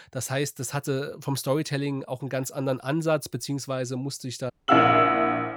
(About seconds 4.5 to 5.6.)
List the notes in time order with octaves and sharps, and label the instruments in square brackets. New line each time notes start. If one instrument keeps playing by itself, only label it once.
[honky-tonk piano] A#1 E4 F5 F#5 E6 F#7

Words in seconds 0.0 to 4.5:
Das heißt, das hatte vom Storytelling auch einen ganz anderen Ansatz, beziehungsweise musste ich da